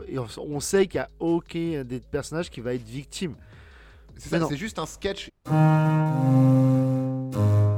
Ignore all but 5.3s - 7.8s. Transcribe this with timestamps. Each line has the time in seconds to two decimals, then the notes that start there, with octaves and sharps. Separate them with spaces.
5.48 D#3
6.10 C3
7.33 G#2